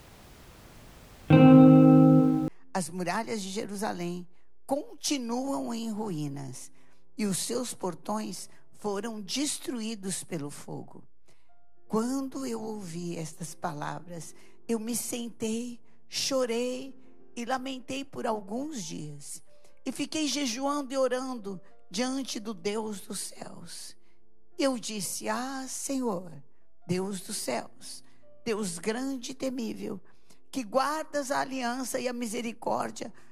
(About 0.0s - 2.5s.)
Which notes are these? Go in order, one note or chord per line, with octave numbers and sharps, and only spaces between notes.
D#3 C4